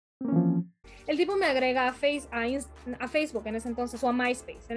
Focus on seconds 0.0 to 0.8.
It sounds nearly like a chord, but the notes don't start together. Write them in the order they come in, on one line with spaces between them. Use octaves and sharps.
C4 A#3 C#4 E3 F3